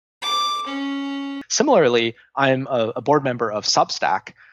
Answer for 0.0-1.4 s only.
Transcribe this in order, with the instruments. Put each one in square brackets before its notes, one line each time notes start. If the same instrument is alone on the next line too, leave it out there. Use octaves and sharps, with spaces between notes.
[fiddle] D6
C#4